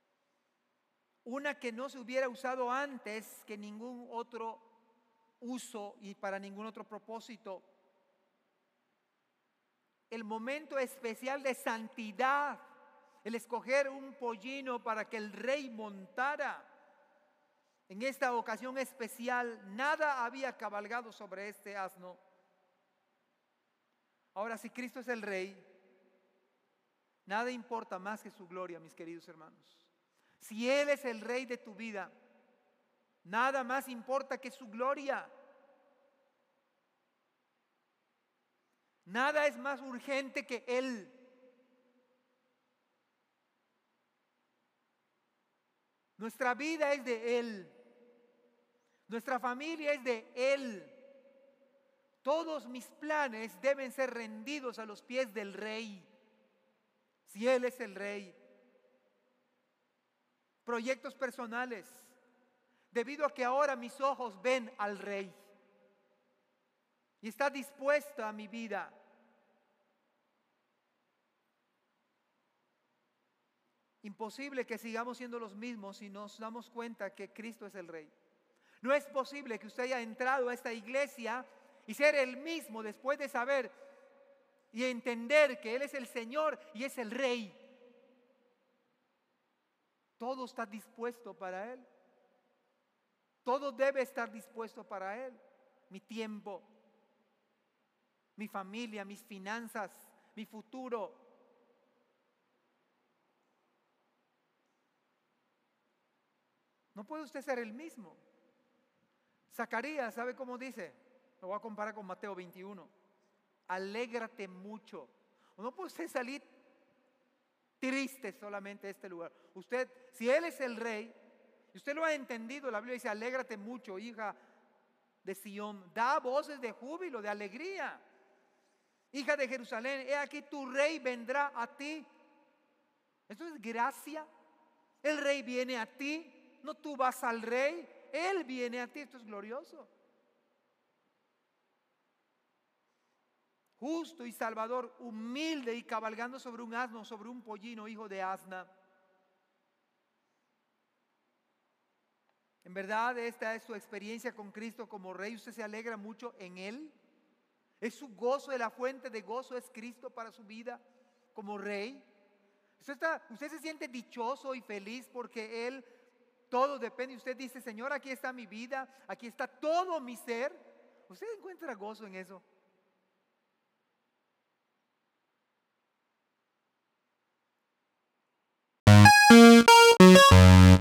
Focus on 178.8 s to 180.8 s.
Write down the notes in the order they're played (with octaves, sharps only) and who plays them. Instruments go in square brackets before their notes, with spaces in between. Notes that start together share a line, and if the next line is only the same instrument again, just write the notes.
[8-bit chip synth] G#2
G#5
A#3
A#4
F#3
C#5
F#2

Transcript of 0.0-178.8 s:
una que no se hubiera usado antes que ningún otro uso y para ningún otro propósito. El momento especial de santidad el escoger un pollino para que el rey montara. En esta ocasión especial, nada había cabalgado sobre este asno. Ahora, si Cristo es el rey, nada importa más que su gloria, mis queridos hermanos. Si Él es el rey de tu vida, nada más importa que su gloria. Nada es más urgente que Él. Nuestra vida es de Él. Nuestra familia es de Él. Todos mis planes deben ser rendidos a los pies del Rey. Si Él es el Rey. Proyectos personales. Debido a que ahora mis ojos ven al Rey. Y está dispuesta a mi vida. Imposible que sigamos siendo los mismos si nos damos cuenta que Cristo es el Rey. No es posible que usted haya entrado a esta iglesia y ser el mismo después de saber y entender que Él es el Señor y es el Rey. Todo está dispuesto para Él. Todo debe estar dispuesto para Él. Mi tiempo, mi familia, mis finanzas, mi futuro, No puede usted ser el mismo. Zacarías, ¿sabe cómo dice? Lo voy a comparar con Mateo 21. Alégrate mucho. No puede usted salir triste solamente de este lugar. Usted, si Él es el rey, y usted lo ha entendido, la Biblia dice, alégrate mucho, hija de Sión, da voces de júbilo, de alegría. Hija de Jerusalén, he aquí tu rey vendrá a ti. Esto es gracia. El rey viene a ti, no tú vas al rey, él viene a ti. Esto es glorioso. Justo y salvador, humilde y cabalgando sobre un asno, sobre un pollino, hijo de asna. En verdad, esta es su experiencia con Cristo como Rey. Usted se alegra mucho en Él. Es su gozo, de la fuente de gozo es Cristo para su vida como Rey. Usted, está, usted se siente dichoso y feliz porque Él, todo depende. Usted dice, Señor, aquí está mi vida, aquí está todo mi ser. Usted encuentra gozo en eso.